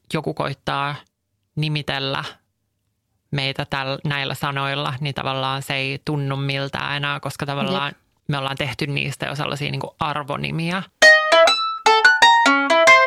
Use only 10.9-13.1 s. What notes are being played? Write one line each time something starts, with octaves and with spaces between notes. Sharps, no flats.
D#5
E4
E6
A4
F#6
A#5
C#4
E4
C5